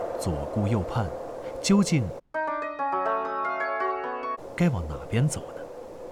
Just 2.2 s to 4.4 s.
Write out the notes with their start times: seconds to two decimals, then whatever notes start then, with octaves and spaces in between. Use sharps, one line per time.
2.34 D#4
2.47 D4
2.62 D#5
2.79 C#4
2.92 F#3
3.05 A3
3.25 D#6
3.45 F5
3.60 C#5
3.80 F#4
4.04 B3
4.23 C#6